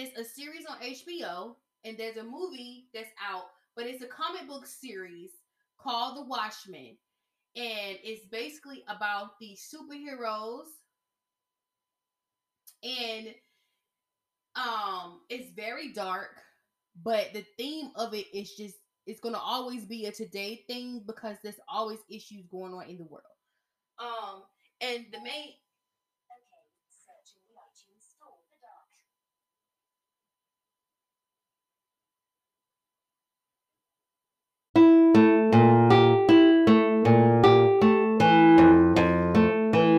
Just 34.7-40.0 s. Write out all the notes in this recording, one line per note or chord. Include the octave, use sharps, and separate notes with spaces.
E4
A3
A#2
G4
E4
A3
A#2
G4
A3
E3
F2
F2
A3
E3